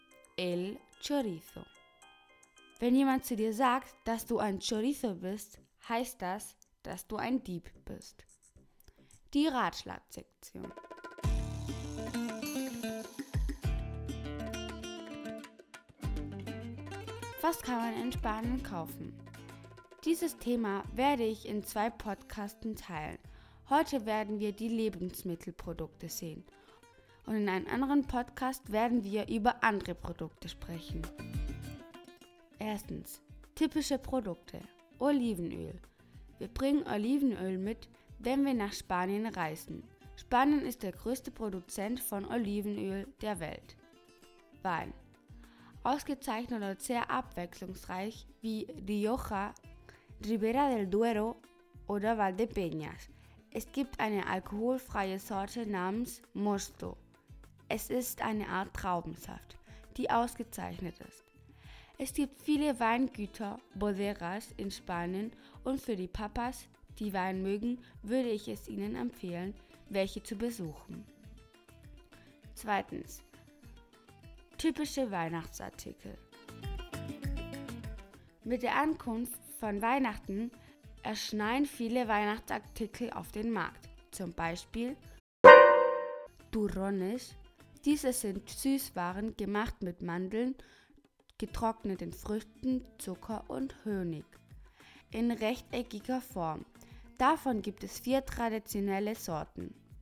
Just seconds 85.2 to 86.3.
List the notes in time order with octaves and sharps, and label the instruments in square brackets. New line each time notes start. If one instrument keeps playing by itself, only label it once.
[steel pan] B4 C5 D5 A#5